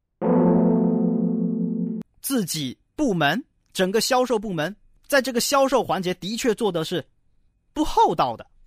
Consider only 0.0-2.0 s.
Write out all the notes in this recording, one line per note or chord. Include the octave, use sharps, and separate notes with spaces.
F3 F#3 A3 B3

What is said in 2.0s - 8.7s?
自己部门整个销售部门在这个销售环节的确做的是不厚道的，